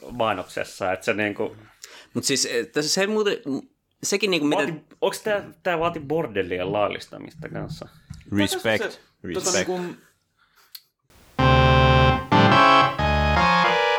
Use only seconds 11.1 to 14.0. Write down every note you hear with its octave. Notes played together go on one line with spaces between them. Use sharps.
D2 C3 C4
A2 D3 F3 G3 C4 D4
C#3 E4 C5 C#5 G5 E6
D2 D#5 G#5
F3 C#5 F5 G#5 A#5 D#6
A#4 B4 D5 G#5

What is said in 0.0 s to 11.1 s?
mainoksessa, että se niinku, Mutta siis eh, tässä se muuten, sekin niinku mitä... Vaati, onko tämä, tämä vaati bordellien laillistamista kanssa? Respect. Tota, niin Respect. kuin,